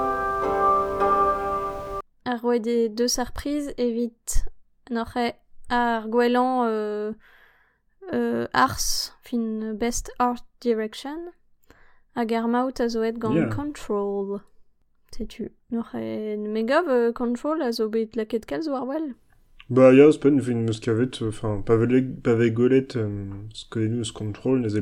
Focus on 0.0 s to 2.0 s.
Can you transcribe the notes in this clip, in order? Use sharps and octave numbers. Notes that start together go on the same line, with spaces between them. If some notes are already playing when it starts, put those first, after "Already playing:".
Already playing: C4 G4 B4 E5
G3 D4 A4 C5
G3 D4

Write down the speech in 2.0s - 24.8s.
Ar roed e deus ar priz evit n'oc'he ar gwellañ euh, euh, ars fin best art direction hag ar maout a zo et gant yeah. control. Setu, n'oc'he megov euh, control a zo bet laket kal zo ar. Ba ya, eus pen fin eus kavet, enfin, pave golet um, skolenouz control nez e